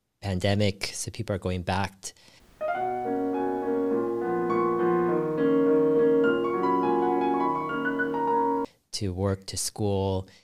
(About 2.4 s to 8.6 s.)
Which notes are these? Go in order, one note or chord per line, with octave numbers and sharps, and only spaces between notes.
D#5
F5
B2 F#5
A#3 C#4
B2 G#5
A#3 C#4
A#2
F3 B3
A#2 C#6
F3 B3
D#3
A#3 C#4
D#3
A#3 C#4
A#2 F6
C#6
F#3
C#4 B5
A#2 G#5
F#5
F#3 C#4
G#5
C#6
D#3 B5
C#6
A#3 C#4 F6
F#6
D#3 F#6
A#5
A#3 C#4 A#5